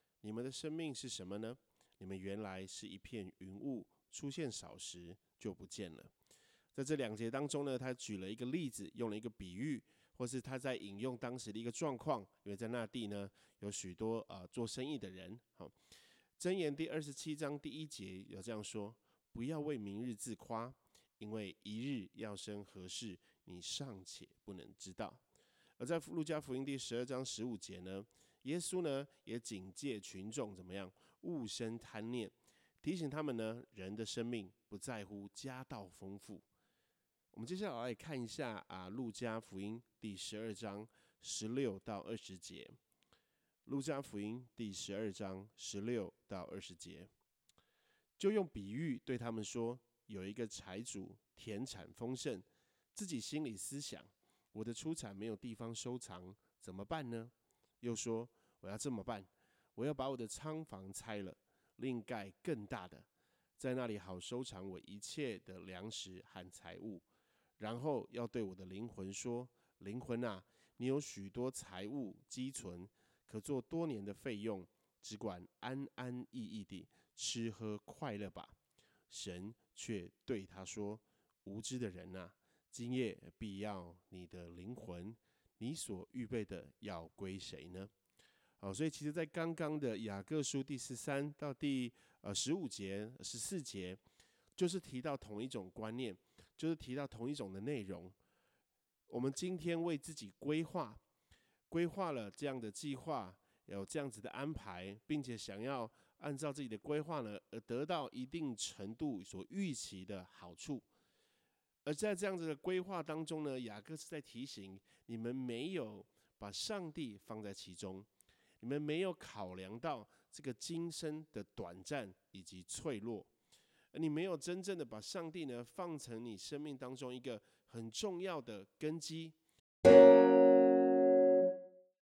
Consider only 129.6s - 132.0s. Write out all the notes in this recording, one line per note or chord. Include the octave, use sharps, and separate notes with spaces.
F#3 A#3 C#4